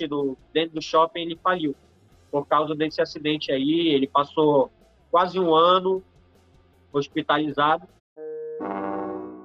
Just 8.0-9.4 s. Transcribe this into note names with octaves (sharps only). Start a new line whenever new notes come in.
D#3
B1 G2 F#4